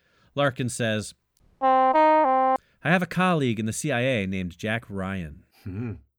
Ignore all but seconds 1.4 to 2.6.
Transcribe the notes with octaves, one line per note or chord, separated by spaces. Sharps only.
C4
D#4
C4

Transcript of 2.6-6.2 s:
I have a colleague in the CIA named Jack Ryan. Hmm.